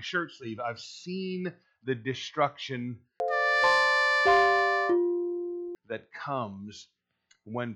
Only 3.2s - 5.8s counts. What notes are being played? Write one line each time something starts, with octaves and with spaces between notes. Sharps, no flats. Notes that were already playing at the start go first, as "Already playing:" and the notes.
Already playing: A4 C5 F5
D5
C5 A5 C6
G4 F5 C6
F4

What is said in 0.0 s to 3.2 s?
shirt sleeve. I've seen the destruction